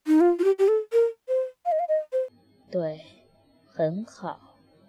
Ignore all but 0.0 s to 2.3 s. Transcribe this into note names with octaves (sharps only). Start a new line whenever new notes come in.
D#4
F4
F4
G4
G4
A4
A#4
C5
F5
D#5
F5
D#5
C5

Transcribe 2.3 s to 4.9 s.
对，很好，